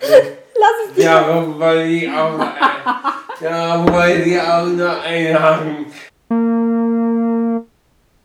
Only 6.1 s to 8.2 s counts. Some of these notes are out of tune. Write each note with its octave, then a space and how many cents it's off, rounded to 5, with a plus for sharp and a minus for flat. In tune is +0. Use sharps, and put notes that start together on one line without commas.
A#3 -20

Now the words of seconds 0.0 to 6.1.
es dich. Darum wollte ich auch, darum wollte ich auch noch einhaken.